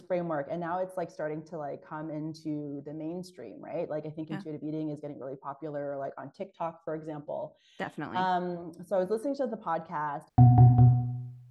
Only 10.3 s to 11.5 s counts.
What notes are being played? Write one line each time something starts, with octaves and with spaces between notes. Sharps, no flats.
B2
B2
B2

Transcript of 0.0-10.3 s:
framework and now it's like starting to like come into the mainstream right like i think yeah. intuitive eating is getting really popular like on tiktok for example definitely um so i was listening to the podcast